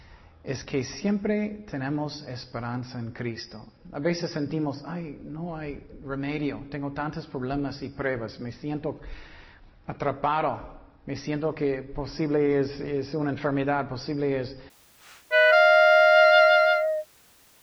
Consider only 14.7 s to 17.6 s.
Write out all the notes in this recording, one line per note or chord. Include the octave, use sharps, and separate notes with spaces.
B4 D#5
F5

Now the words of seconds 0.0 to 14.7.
es que siempre tenemos esperanza en Cristo. A veces sentimos, ay, no hay remedio, tengo tantos problemas y pruebas, me siento atrapado. Me siento que posible es, una enfermedad, posible es